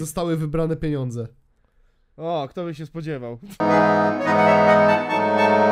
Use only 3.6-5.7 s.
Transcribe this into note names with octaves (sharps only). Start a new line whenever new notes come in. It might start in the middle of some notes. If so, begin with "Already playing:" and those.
Already playing: G#2 E3 B3 D#4
G#4 B4
C#5
G#2 E3 B3 D#4 B4 D#5
F#5
C#5 E5
D#5 F#5
F#5 A5
G#2 F#3 A3 D#4 A5 C#6
A5 C#6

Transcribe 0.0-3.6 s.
zostały wybrane pieniądze. O, kto by się spodziewał?